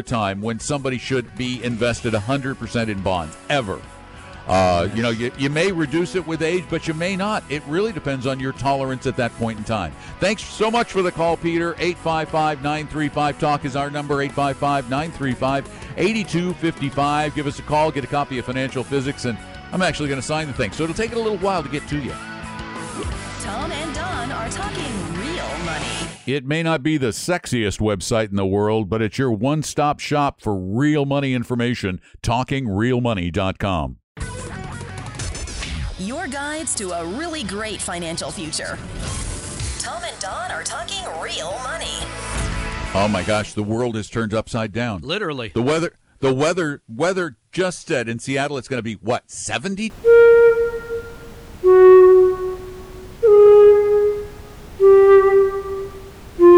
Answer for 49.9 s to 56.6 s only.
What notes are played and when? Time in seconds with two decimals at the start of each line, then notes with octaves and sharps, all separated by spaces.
50.05 A#4
51.64 F#4
53.23 A#4
53.27 G#4
54.81 G4
56.39 F4